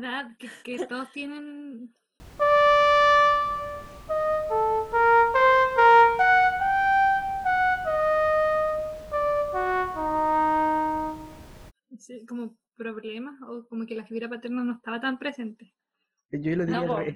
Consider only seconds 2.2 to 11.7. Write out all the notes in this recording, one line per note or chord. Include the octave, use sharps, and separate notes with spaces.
D5
D#5
A4
A#4
C5
A#4
F#5
G5
F#5
D#5
D5
F#4
D#4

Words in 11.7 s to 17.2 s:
sí, como problemas o como que la figura paterna no estaba tan presente. Yo lo diría No, al revés.